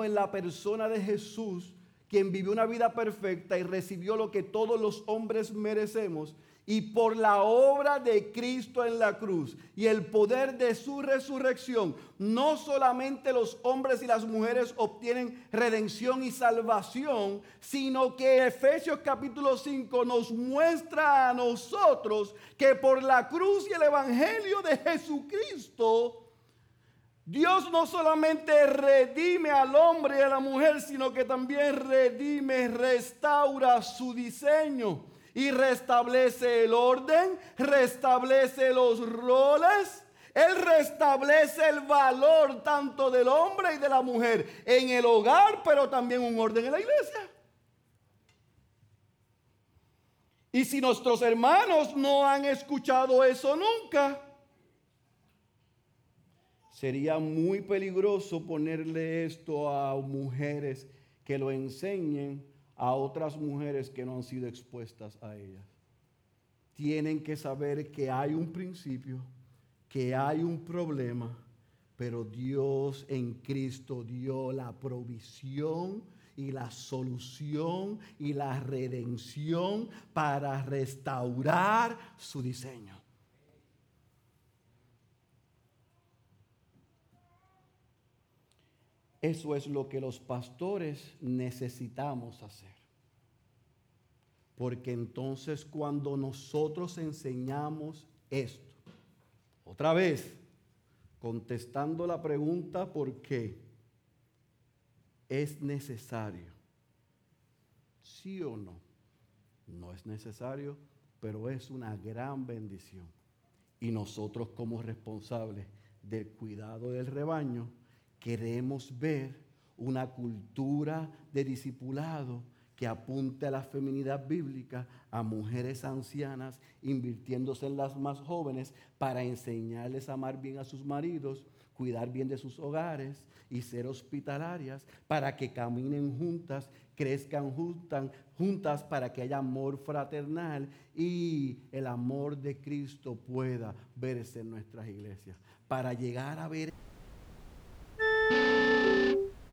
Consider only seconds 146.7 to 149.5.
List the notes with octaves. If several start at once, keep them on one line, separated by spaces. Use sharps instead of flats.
A4 A6
B3 C#4
G4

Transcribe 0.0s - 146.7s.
en la persona de Jesús, quien vivió una vida perfecta y recibió lo que todos los hombres merecemos y por la obra de Cristo en la cruz y el poder de su resurrección, no solamente los hombres y las mujeres obtienen redención y salvación, sino que Efesios capítulo 5 nos muestra a nosotros que por la cruz y el evangelio de Jesucristo, Dios no solamente redime al hombre y a la mujer, sino que también redime, restaura su diseño y restablece el orden, restablece los roles. Él restablece el valor tanto del hombre y de la mujer en el hogar, pero también un orden en la iglesia. Y si nuestros hermanos no han escuchado eso nunca, sería muy peligroso ponerle esto a mujeres que lo enseñen a otras mujeres que no han sido expuestas a ellas. Tienen que saber que hay un principio, que hay un problema, pero Dios en Cristo dio la provisión y la solución y la redención para restaurar su diseño. Eso es lo que los pastores necesitamos hacer. Porque entonces cuando nosotros enseñamos esto, otra vez, contestando la pregunta por qué, es necesario. ¿Sí o no? No es necesario, pero es una gran bendición. Y nosotros como responsables del cuidado del rebaño, queremos ver una cultura de discipulado que apunte a la feminidad bíblica, a mujeres ancianas, invirtiéndose en las más jóvenes para enseñarles a amar bien a sus maridos, cuidar bien de sus hogares y ser hospitalarias, para que caminen juntas, crezcan juntas, juntas para que haya amor fraternal y el amor de Cristo pueda verse en nuestras iglesias. Para llegar a ver